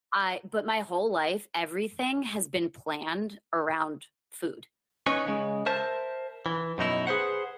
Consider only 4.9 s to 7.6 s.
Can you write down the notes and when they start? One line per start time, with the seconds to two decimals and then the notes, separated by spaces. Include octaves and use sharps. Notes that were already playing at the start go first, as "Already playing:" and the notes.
5.06 C#4 D#4 B4 C#5
5.26 C#3 G#3
5.66 A#4 C5 E5 A5
6.46 E3
6.78 F#2 B2 D#4 E4
7.07 G#4 B4 C5 F#5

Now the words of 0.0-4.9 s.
I but my whole life everything has been planned around food.